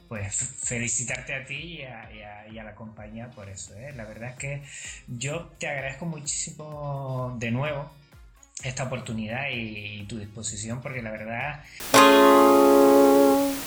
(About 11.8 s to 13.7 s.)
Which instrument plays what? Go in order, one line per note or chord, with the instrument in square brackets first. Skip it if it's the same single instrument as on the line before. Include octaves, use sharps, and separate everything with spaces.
[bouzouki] A3 F4 G#4 [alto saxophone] C#4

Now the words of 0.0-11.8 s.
pues felicitarte a ti y a, la compañía por eso. ¿eh? La verdad es que yo te agradezco muchísimo de nuevo esta oportunidad y, tu disposición porque la verdad